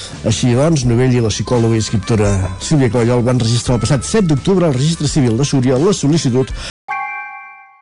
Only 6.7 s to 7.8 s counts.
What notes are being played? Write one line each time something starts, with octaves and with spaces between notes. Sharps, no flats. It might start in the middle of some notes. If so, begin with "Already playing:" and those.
G5 G#5 C#6 G6 C7 D7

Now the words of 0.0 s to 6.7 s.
Així doncs, Novell i la psicòloga i escriptora Sílvia Collol van registrar el passat 7 d'octubre al registre civil de Súria la sol·licitud